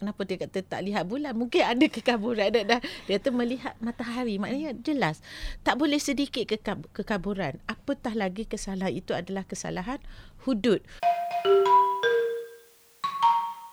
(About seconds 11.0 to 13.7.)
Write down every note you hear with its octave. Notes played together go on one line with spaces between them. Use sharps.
F5
F5
G4
B5
A#4
C#6
A#5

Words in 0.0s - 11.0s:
Kenapa dia kata tak lihat bulan? Mungkin ada kekaburan. Dia, dah, dia tu melihat matahari. Maknanya jelas. Tak boleh sedikit kekaburan. Apatah lagi kesalahan itu adalah kesalahan hudud.